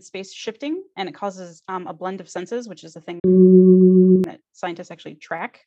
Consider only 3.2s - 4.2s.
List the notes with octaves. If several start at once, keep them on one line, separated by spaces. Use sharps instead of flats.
F#3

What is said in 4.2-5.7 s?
that scientists actually track